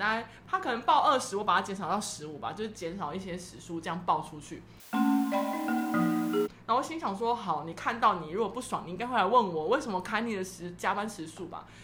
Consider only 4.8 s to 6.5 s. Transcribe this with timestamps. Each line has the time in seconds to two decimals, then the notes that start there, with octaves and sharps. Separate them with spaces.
4.93 A3 A#3 C#4 C6
5.32 D5 D#5 G5 B5 C6
5.53 D#4
5.68 A#3
5.94 F3 A#3 D#4
6.33 G#4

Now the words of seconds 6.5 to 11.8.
然后心想说，好，你看到你如果不爽，你应该会来问我为什么砍你的时加班时数吧。